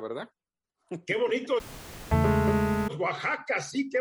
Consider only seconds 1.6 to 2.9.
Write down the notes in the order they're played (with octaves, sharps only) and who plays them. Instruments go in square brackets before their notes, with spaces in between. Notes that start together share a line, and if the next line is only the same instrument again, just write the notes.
[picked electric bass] E2 C#3 E3 [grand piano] A3
[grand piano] G#3
G#3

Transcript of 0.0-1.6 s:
¿verdad? Qué bonito